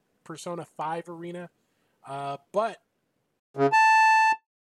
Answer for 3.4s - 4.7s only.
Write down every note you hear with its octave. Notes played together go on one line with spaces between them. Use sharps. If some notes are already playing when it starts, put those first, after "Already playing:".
C#3
A5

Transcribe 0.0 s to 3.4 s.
Persona Five Arena, uh, but